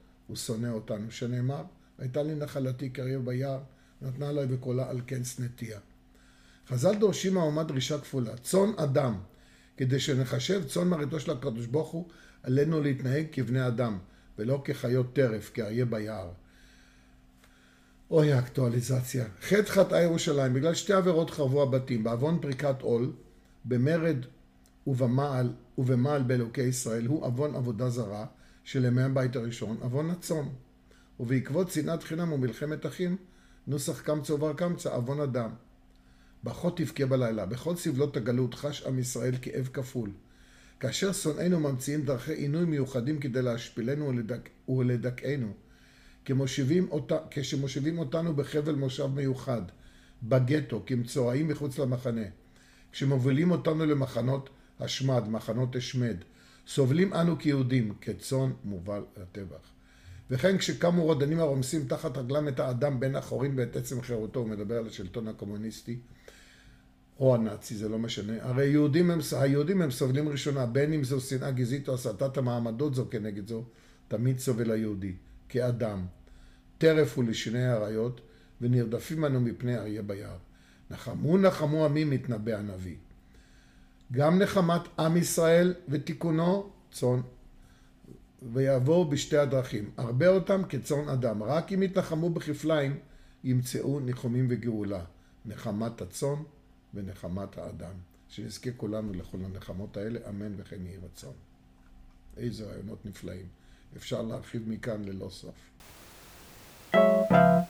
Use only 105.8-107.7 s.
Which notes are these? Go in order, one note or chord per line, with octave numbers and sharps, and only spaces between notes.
F#3 G#3 C#5 E5
C#2 F3 B4 E5 F5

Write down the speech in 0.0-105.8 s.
הוא שונא אותנו, שנאמר, הייתה לי נחלתי קריב ביער, נתנה עלי בקולה על כן שנאתיה. חז"ל דורשים מהאומה דרישה כפולה, צאן אדם, כדי שנחשב צאן מרעיתו של הקדוש ברוך הוא, עלינו להתנהג כבני אדם, ולא כחיות טרף, כאריה ביער. אוי האקטואליזציה. חטא חטאה ירושלים, בגלל שתי עבירות חרבו הבתים, בעוון פריקת עול, במרד ובמעל, ובמעל באלוקי ישראל, הוא עוון עבודה זרה של ימי הבית הראשון, עוון הצאן. ובעקבות שנאת חינם ומלחמת אחים, נוסח קמצא ובר קמצא, עוון אדם. ברכות תבכה בלילה, בכל סבלות הגלות חש עם ישראל כאב כפול. כאשר שונאינו ממציאים דרכי עינוי מיוחדים כדי להשפילנו ולדכ... ולדכאנו, אות... כשמושיבים אותנו בחבל מושב מיוחד, בגטו, כמצורעים מחוץ למחנה, כשמובילים אותנו למחנות השמד, מחנות השמד, סובלים אנו כיהודים, כצאן מובל לטבח. וכן כשקמו רודנים הרומסים תחת רגלם את האדם בין החורים ואת עצם חירותו, הוא מדבר על השלטון הקומוניסטי, או הנאצי, זה לא משנה. הרי יהודים הם, היהודים הם סובלים ראשונה, בין אם זו שנאה גזעית או הסטת המעמדות זו כנגד זו, תמיד סובל היהודי, כאדם. טרף הוא לשני האריות, ונרדפים אנו מפני אריה ביער. נחמו נחמו עמי מתנבא הנביא. גם נחמת עם ישראל ותיקונו צאן, ויעבור בשתי הדרכים. הרבה אותם כצאן אדם. רק אם יתנחמו בכפליים, ימצאו ניחומים וגאולה. נחמת הצאן ונחמת האדם. שנזכה כולנו לכל הנחמות האלה, אמן וכן יהי רצון. איזה רעיונות נפלאים. אפשר להרחיב מכאן ללא סוף.